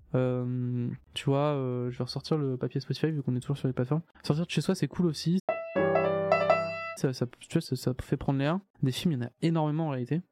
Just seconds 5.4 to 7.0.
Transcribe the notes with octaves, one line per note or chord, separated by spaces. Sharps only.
E5
G2 E3 G3 C#5
E5
D5
E5
D5
E5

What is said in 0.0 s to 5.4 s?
Euh, tu vois, euh, je vais ressortir le papier Spotify vu qu'on est toujours sur les plateformes. Sortir de chez soi, c'est cool aussi.